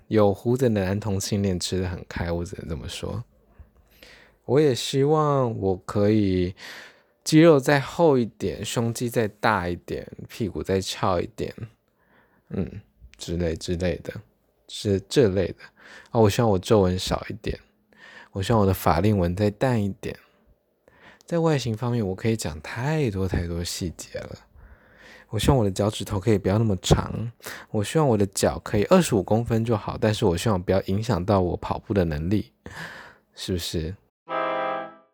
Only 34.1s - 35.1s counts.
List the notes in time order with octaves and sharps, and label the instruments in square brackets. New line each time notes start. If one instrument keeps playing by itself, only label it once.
[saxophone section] G#2 E3 G#3 C4 E4 G4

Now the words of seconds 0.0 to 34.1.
有胡子的男同性恋吃的很开，我只能这么说。我也希望我可以肌肉再厚一点，胸肌再大一点，屁股再翘一点，嗯，之类之类的，是这类的。啊，我希望我皱纹少一点，我希望我的法令纹再淡一点。在外形方面，我可以讲太多太多细节了。我希望我的脚趾头可以不要那么长，我希望我的脚可以二十五公分就好，但是我希望不要影响到我跑步的能力，是不是？